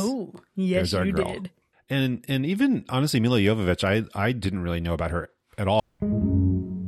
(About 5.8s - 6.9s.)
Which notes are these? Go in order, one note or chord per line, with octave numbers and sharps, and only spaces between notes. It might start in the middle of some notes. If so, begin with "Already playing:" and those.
G#3
A2
F#2